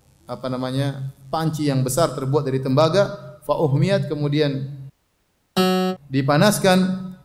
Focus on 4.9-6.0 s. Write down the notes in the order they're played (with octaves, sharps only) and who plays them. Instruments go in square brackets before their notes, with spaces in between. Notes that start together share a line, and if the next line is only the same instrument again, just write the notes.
[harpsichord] F#3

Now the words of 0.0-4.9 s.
apa namanya panci yang besar terbuat dari tembaga fa uhmiyat kemudian